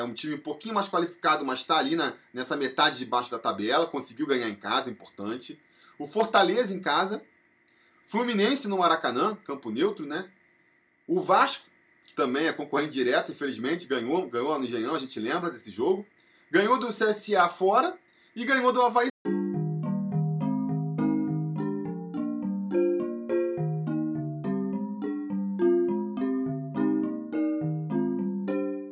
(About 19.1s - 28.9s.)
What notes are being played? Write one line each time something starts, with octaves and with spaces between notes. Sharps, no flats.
G3 D4 F4 G#4
D#3
G3 A#3
D#3
G#3 C4
D#3
G#3 C4 D#4 A#4
D#3
G#3 D4 G4
F3
A#3 D4
G3
D4 F4 C5
A#3
F4 G#4 C5
D#3
A#3 D#4
D3
G3 C4 G4
G#3
D4 G#4
G3
C4 F4
G#3
C4 G4
D3
G#3 C4 D#4 G4
A#3
D#4 A#4 D5
D#3
G#3 C4 F4
G3
D4 G4 C5